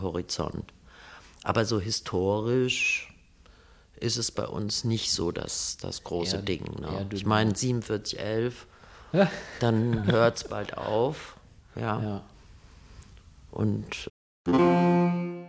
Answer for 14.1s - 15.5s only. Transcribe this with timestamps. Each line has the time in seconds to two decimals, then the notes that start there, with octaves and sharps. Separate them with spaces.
14.47 F2
14.53 C3
14.58 F3